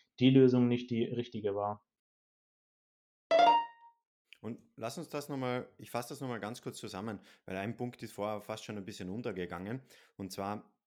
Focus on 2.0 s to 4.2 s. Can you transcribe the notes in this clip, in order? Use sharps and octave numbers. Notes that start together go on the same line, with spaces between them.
E5
F5
A#5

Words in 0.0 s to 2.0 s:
die Lösung nicht die richtige war.